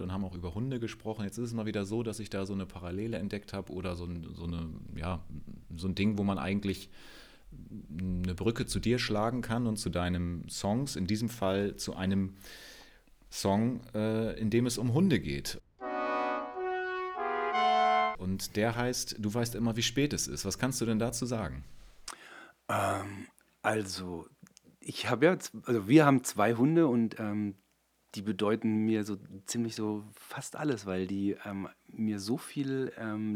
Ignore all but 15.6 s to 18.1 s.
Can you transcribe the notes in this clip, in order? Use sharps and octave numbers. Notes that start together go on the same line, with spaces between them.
B3 C#4 D4 F#4 B4 D#5
F#4
B3 F4 G4 G#4
A3 F#5 C6